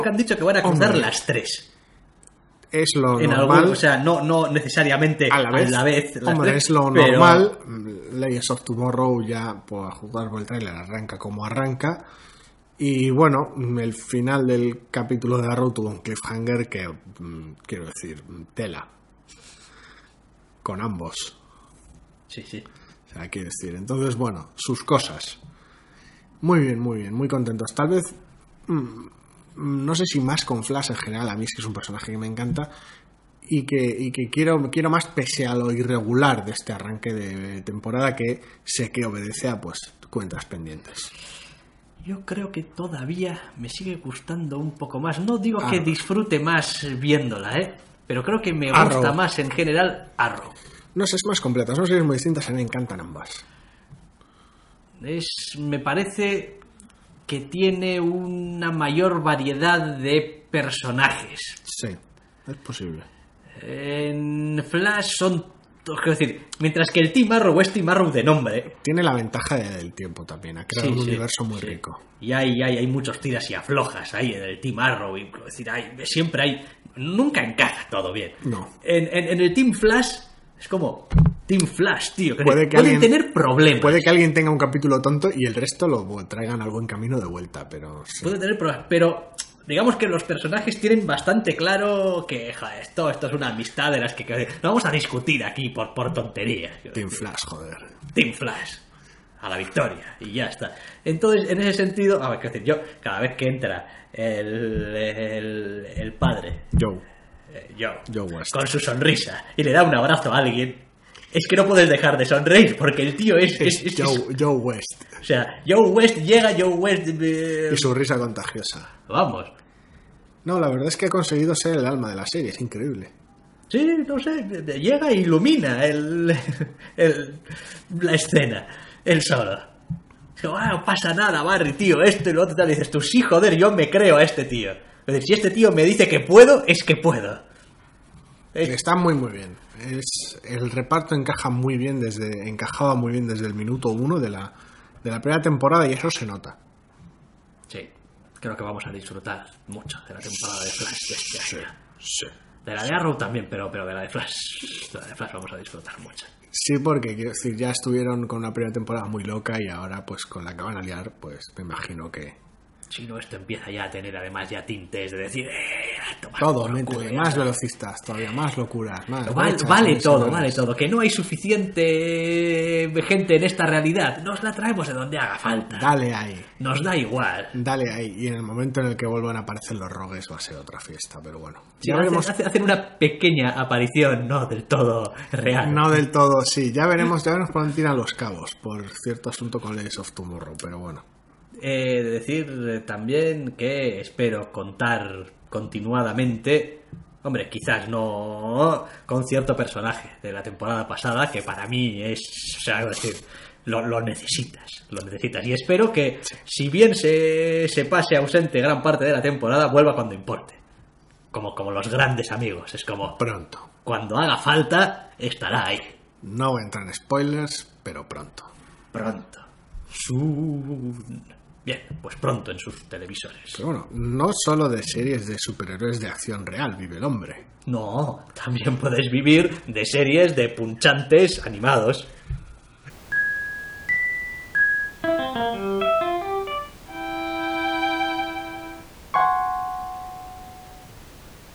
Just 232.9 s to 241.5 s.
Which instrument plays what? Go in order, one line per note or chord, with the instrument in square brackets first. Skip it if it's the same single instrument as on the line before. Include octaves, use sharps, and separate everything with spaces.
[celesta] G#6
B6
G#6
[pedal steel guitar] E4
C4
A#3
G3
E5
F4
G4
D5
[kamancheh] E4 G5
[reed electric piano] F#5 G#5 C6 C#6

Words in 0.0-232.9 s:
que han dicho que van a cruzar Hombre. las tres. es lo En normal. algún, o sea, no, no necesariamente a la vez, las hombre, tres, es lo pero- normal. Legends of Tomorrow ya, por jugar por el trailer, arranca como arranca. Y bueno, el final del capítulo de Arrow tuvo un cliffhanger que, mm, quiero decir, tela. Con ambos. Sí, sí. O sea, quiero decir, entonces, bueno, sus cosas. Muy bien, muy bien, muy contentos. Tal vez, mm, no sé si más con Flash en general, a mí es que es un personaje que me encanta y que, y que quiero, quiero más pese a lo irregular de este arranque de temporada que sé que obedece a pues cuentas pendientes. Yo creo que todavía me sigue gustando un poco más. No digo que disfrute más viéndola, ¿eh? Pero creo que me Arrow. gusta más en general Arrow. No sé, es más completa, son series muy distintas, a mí me encantan ambas. Es, me parece que tiene una mayor variedad de personajes. Sí, es posible. En Flash son... Quiero decir, mientras que el Team Arrow es Team Arrow de nombre. Tiene la ventaja del tiempo también, ha creado Sí, un sí, universo muy sí. rico. Y hay, hay, hay muchos tiras y aflojas ahí en el Team Arrow. y, quiero decir, hay, siempre hay... Nunca encaja todo bien. No. En, en- en el Team Flash es como... Team Flash, tío. Que Puede que pueden alguien- tener problemas. Puede que alguien tenga un capítulo tonto y el resto lo traigan algo en camino de vuelta, pero sí. Puede tener problemas, pero digamos que los personajes tienen bastante claro que joder, esto, esto es una amistad de las que, que no vamos a discutir aquí por, por tonterías. Team Flash, joder. Team Flash. A la victoria. Y ya está. Entonces, en ese sentido, a ver, qué decir, yo, cada vez que entra el, el, el padre, Joe. Joe, Joe West. con su sonrisa, y le da un abrazo a alguien, es que no puedes dejar de sonreír, porque el tío es... es- es- Joe, Joe West. o sea, Joe West llega, Joe West... eh, Y su risa contagiosa. Vamos. No, la verdad es que ha conseguido ser el alma de la serie, es increíble. Sí, no sé, llega e ilumina el, el- la escena, él solo. Ah, no pasa nada, Barry, tío, esto y lo otro, tal. Y dices tú, sí, joder, yo me creo a este tío. Es decir, si este tío me dice que puedo, es que puedo. Es- Está muy muy bien. Es, el reparto encaja muy bien desde, encajaba muy bien desde el minuto uno de la, de la primera temporada y eso se nota. Sí, creo que vamos a disfrutar mucho de la temporada de Flash de año. De la de Arrow también, pero, pero de la de Flash, de la de Flash vamos a disfrutar mucho. Sí, porque quiero decir, ya estuvieron con una primera temporada muy loca y ahora pues con la que van a liar, pues me imagino que Si no, esto empieza ya a tener además ya tintes de decir, eh, a tomar todo, culo, más velocistas, todavía más locuras, más. Vale, todo, vale todo. Que no hay suficiente gente en esta realidad. Nos la traemos de donde haga falta. Dale ahí, Nos da igual. dale ahí. Y en el momento en el que vuelvan a aparecer los rogues va a ser otra fiesta, pero bueno. Sí, ya veremos. hace- hacen una pequeña aparición, no del todo real. No del todo, sí. Ya veremos, ya veremos por dónde tiran los cabos por cierto asunto con Legends of Tomorrow, pero bueno. Eh, de decir también que espero contar continuadamente, hombre, quizás no con cierto personaje de la temporada pasada que para mí es, o sea, es decir, lo, lo necesitas, lo necesitas. Y espero que, si bien se, se pase ausente gran parte de la temporada, vuelva cuando importe. Como, como los grandes amigos, es como Pronto. cuando haga falta, estará ahí. No voy a entrar en spoilers, pero pronto. Pronto. Soon. Bien, pues pronto en sus televisores. Pero bueno, no solo de series de superhéroes de acción real vive el hombre. No, también puedes vivir de series de punchantes animados.